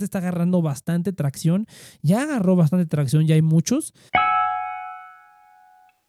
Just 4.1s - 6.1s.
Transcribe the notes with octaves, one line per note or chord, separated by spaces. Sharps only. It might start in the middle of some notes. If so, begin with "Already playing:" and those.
F#5 G#5 E6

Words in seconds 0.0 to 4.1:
está agarrando bastante tracción, ya agarró bastante tracción, ya hay muchos,